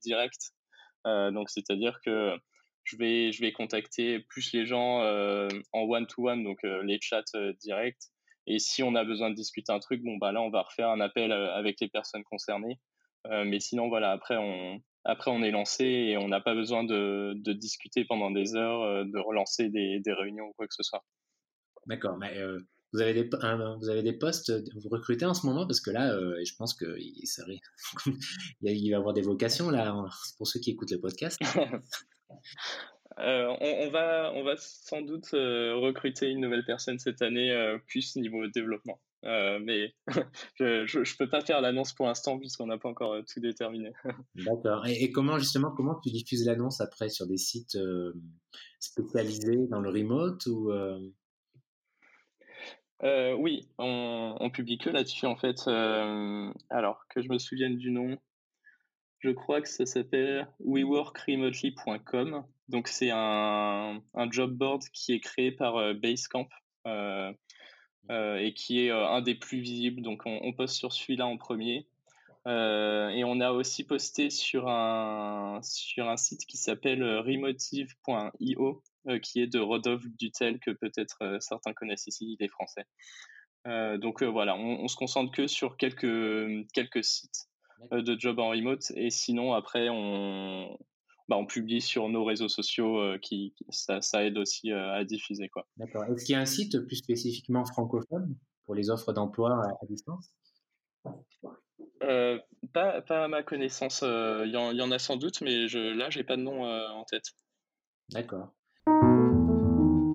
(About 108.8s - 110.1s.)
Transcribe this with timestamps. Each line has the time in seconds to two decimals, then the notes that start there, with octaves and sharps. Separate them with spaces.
108.87 D#4
109.02 B2
109.17 A3
109.32 E2
109.48 A3
109.63 E2
109.78 D#3